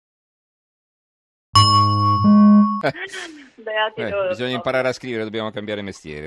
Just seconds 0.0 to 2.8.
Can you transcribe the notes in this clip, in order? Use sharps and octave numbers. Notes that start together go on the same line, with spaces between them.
G#2 C#6
G#3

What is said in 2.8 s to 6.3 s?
beati Eh, loro. bisogna imparare a scrivere, dobbiamo cambiare mestiere.